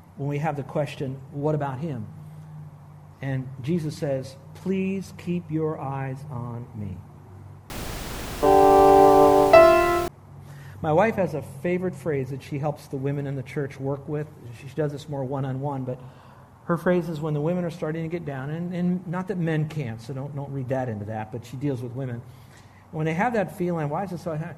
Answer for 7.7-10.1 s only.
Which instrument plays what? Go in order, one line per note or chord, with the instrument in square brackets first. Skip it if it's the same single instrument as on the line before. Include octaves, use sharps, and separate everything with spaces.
[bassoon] D3 [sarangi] G4
[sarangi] F4 [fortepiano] E5